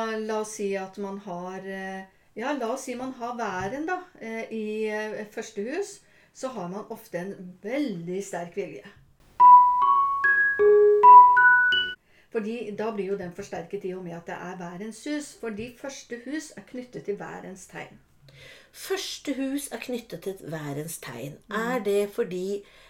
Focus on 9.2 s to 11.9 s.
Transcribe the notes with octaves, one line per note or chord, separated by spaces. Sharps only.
B5
C#6
G#6
G#4
B5
F#6
F#7